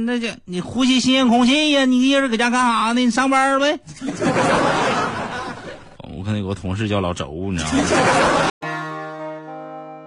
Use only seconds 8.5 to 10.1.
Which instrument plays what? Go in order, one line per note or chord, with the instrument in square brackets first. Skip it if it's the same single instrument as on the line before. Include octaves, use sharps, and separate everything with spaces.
[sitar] D#3 [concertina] F4 A#4
[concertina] G4
D#4
C4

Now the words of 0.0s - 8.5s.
那就你呼吸新鲜空气呀。你一人搁家干啥呢？你上班呗。我看那有个同事叫老周，你知道吗？